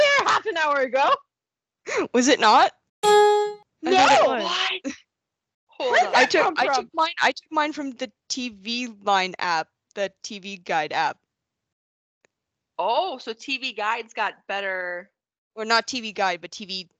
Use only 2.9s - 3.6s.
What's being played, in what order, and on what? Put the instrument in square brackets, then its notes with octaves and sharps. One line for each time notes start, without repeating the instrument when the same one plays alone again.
[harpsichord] G#4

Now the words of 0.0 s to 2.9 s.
there half an hour ago Was it not?